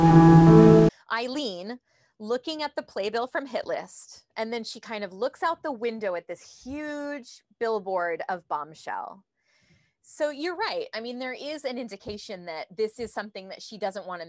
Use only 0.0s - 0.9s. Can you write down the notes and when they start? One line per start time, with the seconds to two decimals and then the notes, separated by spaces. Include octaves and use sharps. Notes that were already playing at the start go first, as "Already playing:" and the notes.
Already playing: E3
0.10 E3
0.28 E3
0.47 A3
0.64 A3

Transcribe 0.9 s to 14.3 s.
Eileen looking at the playbill from Hit List, and then she kind of looks out the window at this huge billboard of Bombshell. So you're right. I mean, there is an indication that this is something that she doesn't want to